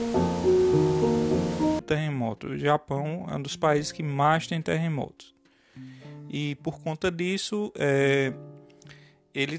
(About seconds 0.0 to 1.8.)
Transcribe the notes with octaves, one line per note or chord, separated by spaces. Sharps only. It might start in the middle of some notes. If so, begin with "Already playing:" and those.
Already playing: A#3
F2
F#3
D#3
A#3
F2
D#4